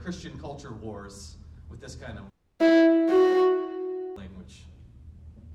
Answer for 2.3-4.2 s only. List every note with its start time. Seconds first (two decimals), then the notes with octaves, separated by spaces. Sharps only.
2.61 E4
3.10 F#4